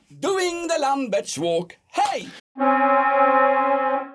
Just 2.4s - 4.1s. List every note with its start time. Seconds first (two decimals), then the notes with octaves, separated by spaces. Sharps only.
2.58 C4 C#4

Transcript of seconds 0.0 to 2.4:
Doing the Lamberts walk. Hej!